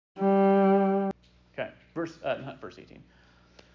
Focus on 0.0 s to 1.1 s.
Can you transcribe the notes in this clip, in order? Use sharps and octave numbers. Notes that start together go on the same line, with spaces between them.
G3